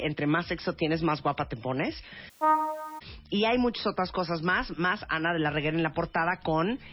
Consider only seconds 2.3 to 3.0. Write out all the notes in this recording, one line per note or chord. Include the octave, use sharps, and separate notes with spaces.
D#4